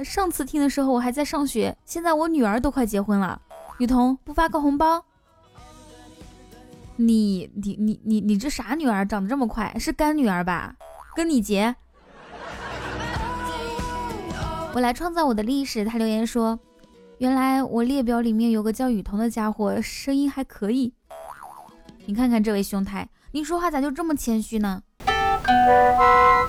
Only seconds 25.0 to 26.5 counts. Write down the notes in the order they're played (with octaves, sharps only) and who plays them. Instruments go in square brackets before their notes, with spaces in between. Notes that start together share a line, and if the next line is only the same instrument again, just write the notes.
[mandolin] G4 A4
B3 G6
[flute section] B4 D5
B4 C6 E6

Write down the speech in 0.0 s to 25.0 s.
上次听的时候我还在上学，现在我女儿都快结婚了。雨桐不发个红包？你你你你你这啥女儿长得这么快？是干女儿吧？跟你结？我来创造我的历史。”他留言说：“原来我列表里面有个叫雨桐的家伙，声音还可以。你看看这位兄台，你说话咋就这么谦虚呢？”